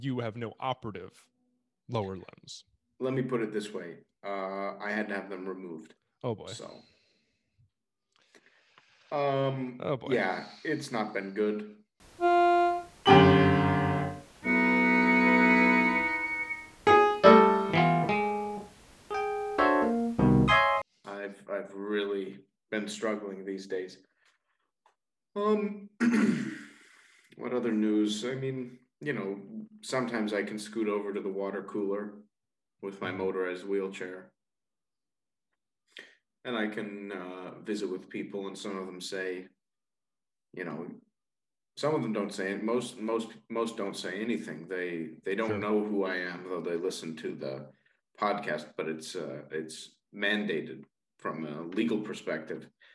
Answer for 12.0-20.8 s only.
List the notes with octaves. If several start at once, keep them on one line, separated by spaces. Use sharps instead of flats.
F4
G1 F#2 G4 F#7
B1 D#4 E4 B4 C#7
G#4
G3 A3 E4 A4 D#5
E3 B3 F4
G#3
G#4 G5
D4 F#4 A4 C5 C#5 E5
A#3
C2 B2 D#3
C#5 D#5 E5 G#5 C6 D#6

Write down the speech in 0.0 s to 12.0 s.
You have no operative lower limbs. Let me put it this way: uh, I had to have them removed. Oh boy! So, um, oh boy! Yeah, it's not been good.